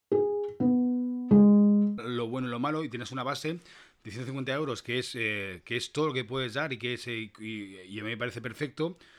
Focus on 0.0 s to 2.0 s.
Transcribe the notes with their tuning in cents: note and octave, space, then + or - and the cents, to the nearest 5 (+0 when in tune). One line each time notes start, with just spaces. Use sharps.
G#4 -15
B3 +5
G#3 -15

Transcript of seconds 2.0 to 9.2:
lo bueno y lo malo y tienes una base de 150 euros que es, eh, que es todo lo que puedes dar y que es, eh, y, a mí me parece perfecto.